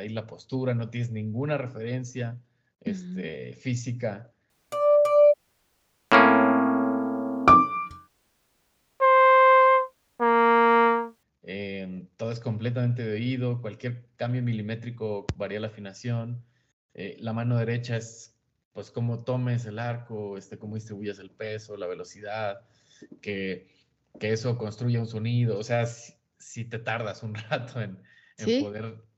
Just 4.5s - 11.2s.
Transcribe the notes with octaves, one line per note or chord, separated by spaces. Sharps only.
D5
D5
A2 A#3 C4 C#4
D6
C5
A#3